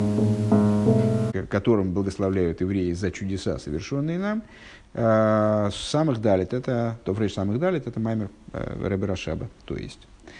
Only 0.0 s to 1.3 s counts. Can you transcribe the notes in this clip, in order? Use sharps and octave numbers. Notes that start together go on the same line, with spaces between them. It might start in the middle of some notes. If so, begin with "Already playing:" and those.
Already playing: G#2 D4
A2 G#3
G#2
B2 A3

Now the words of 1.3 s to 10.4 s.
которым благословляют евреи за чудеса, совершенные нам. Самых далит, это, то фрейш самых далит, это Маймер э, Ребе Рашаба, то есть.